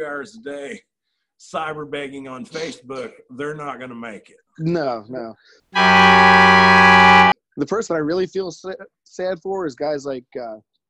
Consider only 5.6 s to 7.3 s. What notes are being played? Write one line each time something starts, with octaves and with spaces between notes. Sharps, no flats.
F#2 G4 G#5 B5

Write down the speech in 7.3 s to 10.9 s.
The person I really feel sad for is guys like, uh,